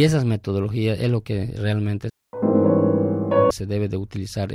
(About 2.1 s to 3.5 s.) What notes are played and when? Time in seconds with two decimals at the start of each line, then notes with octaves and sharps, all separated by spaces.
2.33 B4
2.42 G#2 E3 G3 C4 A#4 C5
2.64 B4 C#5
3.31 B4 C#5